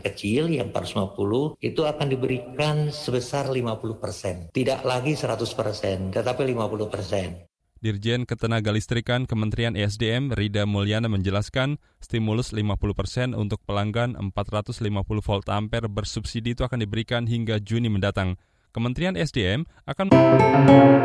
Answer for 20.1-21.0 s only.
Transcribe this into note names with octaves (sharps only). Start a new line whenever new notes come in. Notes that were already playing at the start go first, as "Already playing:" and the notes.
C3 E4
C3
A4
C#3
C#4
A#2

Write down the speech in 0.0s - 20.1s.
kecil yang 450 itu akan diberikan sebesar 50%. Tidak lagi 100%, tetapi 50 persen. Dirjen Ketenagalistrikan Kementerian ESDM Rida Mulyana menjelaskan stimulus 50 persen untuk pelanggan 450 volt ampere bersubsidi itu akan diberikan hingga Juni mendatang. Kementerian SDM akan